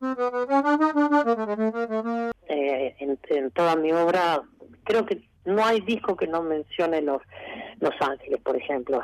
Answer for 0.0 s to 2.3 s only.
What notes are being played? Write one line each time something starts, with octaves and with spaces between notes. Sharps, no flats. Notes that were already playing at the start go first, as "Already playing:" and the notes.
C4
B3
B3
C#4
D4
D#4
D4
D4
A#3
A3
G#3
A3
A#3
A3
A#3